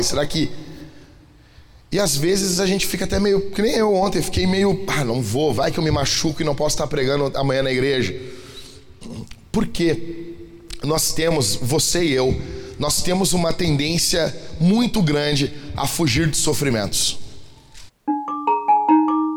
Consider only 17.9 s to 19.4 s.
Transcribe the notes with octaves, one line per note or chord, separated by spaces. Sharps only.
D4
D6
G#4 A#5
G#5
D#4 A#5
D6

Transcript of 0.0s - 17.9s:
Será que. E às vezes a gente fica até meio. Que nem eu ontem, fiquei meio. Ah, não vou, vai que eu me machuco e não posso estar pregando amanhã na igreja. Por quê? Nós temos, você e eu, nós temos uma tendência muito grande a fugir de sofrimentos.